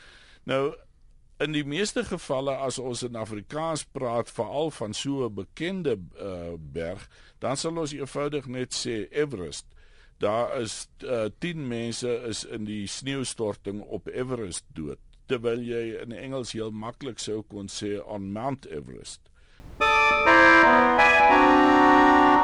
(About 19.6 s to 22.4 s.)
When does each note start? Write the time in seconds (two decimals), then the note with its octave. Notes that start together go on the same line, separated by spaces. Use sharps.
19.81 A4 D5 D6 D#6
20.26 E4 C5 D5 A#5
20.66 B3
20.98 B4 D5 E5 G#5
21.30 C4 D4 F#4 A#5